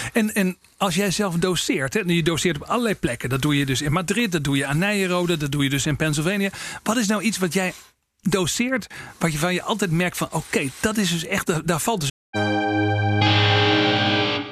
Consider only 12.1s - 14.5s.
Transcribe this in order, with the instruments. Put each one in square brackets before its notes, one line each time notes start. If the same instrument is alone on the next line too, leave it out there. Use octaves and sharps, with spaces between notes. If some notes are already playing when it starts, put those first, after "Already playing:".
[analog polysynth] G#2 G5
[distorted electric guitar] D4 G#4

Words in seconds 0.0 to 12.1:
En, en als jij zelf doseert, hè, je doseert op allerlei plekken. Dat doe je dus in Madrid, dat doe je aan Nijrode, dat doe je dus in Pennsylvania. Wat is nou iets wat jij doseert, wat je van je altijd merkt van oké, dat is dus echt, daar valt dus